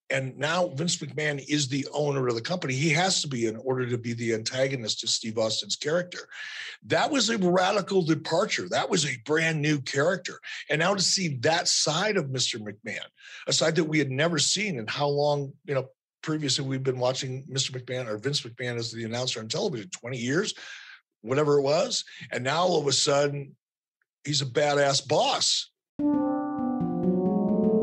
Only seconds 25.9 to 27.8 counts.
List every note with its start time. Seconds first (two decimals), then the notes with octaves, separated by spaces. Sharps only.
25.99 D4
26.14 C4
26.59 B3
26.80 F3
27.03 F#3
27.26 G#3
27.49 A3
27.64 A3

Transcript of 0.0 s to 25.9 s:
And now Vince McMahon is the owner of the company. He has to be in order to be the antagonist to Steve Austin's character. That was a radical departure. That was a brand new character. And now to see that side of Mr. McMahon, a side that we had never seen in how long, you know, previously we've been watching Mr. McMahon or Vince McMahon as the announcer on television 20 years, whatever it was. And now all of a sudden, he's a badass boss.